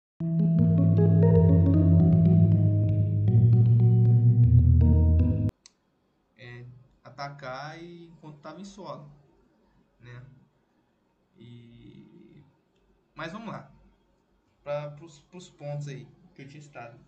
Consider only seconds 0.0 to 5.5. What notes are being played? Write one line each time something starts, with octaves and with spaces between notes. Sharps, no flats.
E3
G#3
G#2 A#3
C#4
E3 G#4
A#4
F#2
C#4
C#4
E3 D#4
F#3
G#2
F#3
D#3
G#2
A#2 F#3
F#3
A#2
F#3
B2
E2
D#3 A#3
G#2 B3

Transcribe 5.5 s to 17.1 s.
é, atacar e, enquanto estava em solo, né? E mas vamos lá para os pontos aí que eu tinha estado.